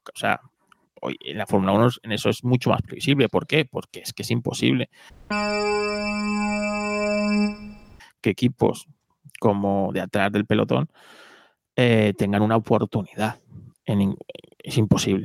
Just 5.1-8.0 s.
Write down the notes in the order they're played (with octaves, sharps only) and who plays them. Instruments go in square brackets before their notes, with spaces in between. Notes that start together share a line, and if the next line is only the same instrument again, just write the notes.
[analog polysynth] G#3 D7 E7